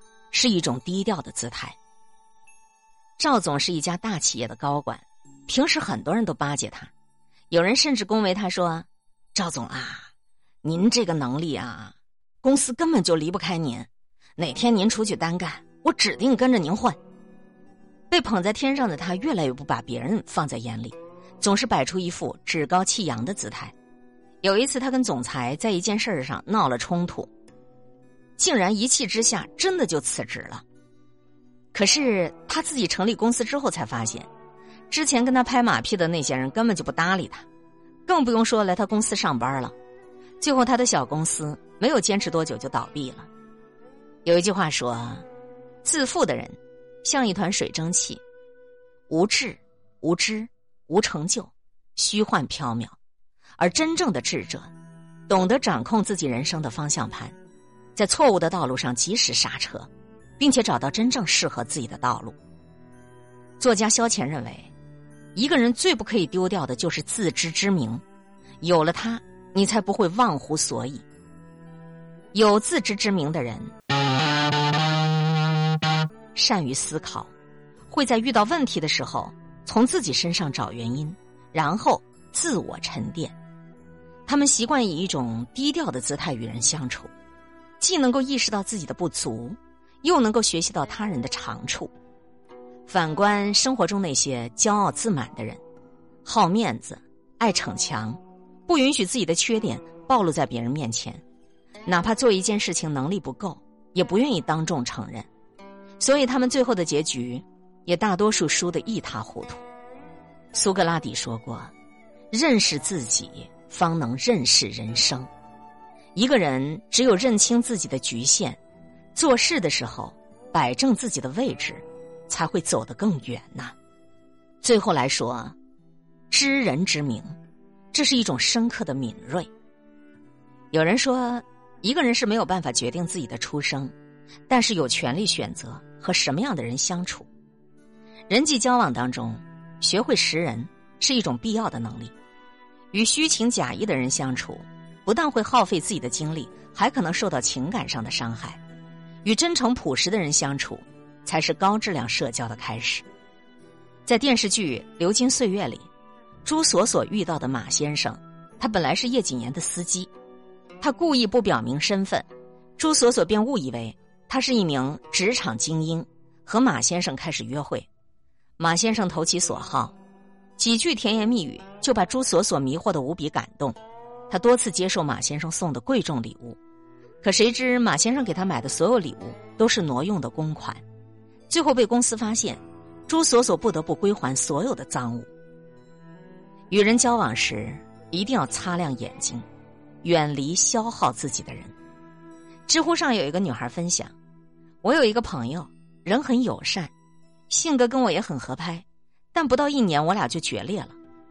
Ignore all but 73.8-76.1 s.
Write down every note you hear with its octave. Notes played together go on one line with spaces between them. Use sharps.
C#3
C3
D#3
D3
D3
D3
D#3
D#3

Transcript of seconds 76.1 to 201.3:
善于思考，会在遇到问题的时候，从自己身上找原因，然后自我沉淀。他们习惯以一种低调的姿态与人相处，既能够意识到自己的不足，又能够学习到他人的长处。反观生活中那些骄傲自满的人，好面子、爱逞强，不允许自己的缺点暴露在别人面前，哪怕做一件事情能力不够，也不愿意当众承认。所以他们最后的结局，也大多数输得一塌糊涂。苏格拉底说过：“认识自己，方能认识人生。”一个人只有认清自己的局限，做事的时候摆正自己的位置，才会走得更远呐。最后来说，知人之明，这是一种深刻的敏锐。有人说，一个人是没有办法决定自己的出生，但是有权利选择和什么样的人相处。人际交往当中，学会识人是一种必要的能力。与虚情假意的人相处。不但会耗费自己的精力，还可能受到情感上的伤害。与真诚朴实的人相处，才是高质量社交的开始。在电视剧《流金岁月》里，朱锁锁遇到的马先生，他本来是叶谨言的司机，他故意不表明身份，朱锁锁便误以为他是一名职场精英，和马先生开始约会。马先生投其所好，几句甜言蜜语就把朱锁锁迷惑的无比感动。他多次接受马先生送的贵重礼物，可谁知马先生给他买的所有礼物都是挪用的公款，最后被公司发现，朱锁锁不得不归还所有的赃物。与人交往时一定要擦亮眼睛，远离消耗自己的人。知乎上有一个女孩分享：“我有一个朋友，人很友善，性格跟我也很合拍，但不到一年我俩就决裂了。